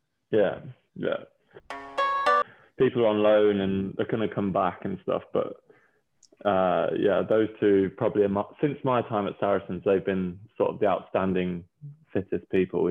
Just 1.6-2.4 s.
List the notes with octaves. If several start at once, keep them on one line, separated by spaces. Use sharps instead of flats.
C#3
F#3 C#5
B3 D5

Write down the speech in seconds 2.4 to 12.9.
People are on loan and they're going to come back and stuff. But uh, yeah, those two probably are my, since my time at Saracens, they've been sort of the outstanding fittest people.